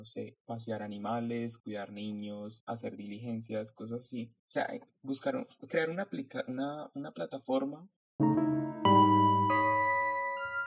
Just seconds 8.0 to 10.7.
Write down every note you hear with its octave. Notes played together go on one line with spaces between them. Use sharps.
C#3 A3 D#4 A#5
E4
G#2 G3 B5
C#5 D#6 B6
F6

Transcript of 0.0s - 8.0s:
sé, pasear animales, cuidar niños, hacer diligencias, cosas así. O sea, buscar, crear una, una, una plataforma